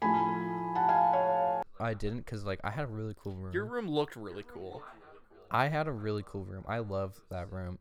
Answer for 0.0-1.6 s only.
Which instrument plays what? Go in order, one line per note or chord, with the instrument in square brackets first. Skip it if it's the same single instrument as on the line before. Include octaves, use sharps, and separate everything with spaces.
[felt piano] A2 F3 A3 G#5 B5
F#5 A5
F5 G#5
C#5 F5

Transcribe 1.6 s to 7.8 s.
i didn't because like i had a really cool room. Your room looked really cool. i had a really cool room. I loved that room.